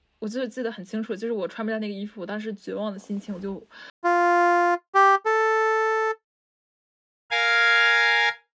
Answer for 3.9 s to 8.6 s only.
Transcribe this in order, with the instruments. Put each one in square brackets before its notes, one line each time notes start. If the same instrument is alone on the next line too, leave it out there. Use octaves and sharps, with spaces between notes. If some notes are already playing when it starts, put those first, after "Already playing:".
[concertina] F4
G4
A4
[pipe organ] A#4 F5 G#5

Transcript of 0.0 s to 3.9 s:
我就记得很清楚，就是我穿不下那个衣服，我当时绝望的心情，我就